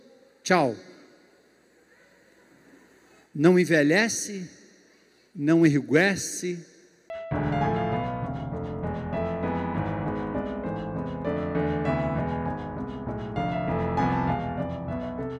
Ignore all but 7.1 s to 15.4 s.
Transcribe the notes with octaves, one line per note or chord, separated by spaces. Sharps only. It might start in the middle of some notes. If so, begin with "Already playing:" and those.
Already playing: E5
E1 D2 D3 G#3
F5
A1 A2 F3 A3 G#5
F5
B1 B2 B3 F5
F5
E1 D2 C3
F1 F2 D3 A3
F1 E2 B2 G#3
F2 E3 A3 E5
F2 E3 G#3 B3
G#1 G#2 E3
G#1 G#2 G#3 B3
C2 C3 G#3 B3 D5
A1 G#2 E3 A3 C5
E2 C3 G#3 B3
F2 D3 A3 D5
E2 D3 A3
D2 C3 E3 B3 E5
E2 B2 G#3 B3
G#5
G#1 G#2 G#3 B3 G#5
C2 C3 G#3 B3
B1 A2 G#3
F1 F2 D3 F5
E5
F1 F2 E3 A3
C2 C3 F3 B3 G#5
A5
E2 B2 G#3 F5
F2 C3 E3 D5
B1 B2 B3 E5
E5
C3 A4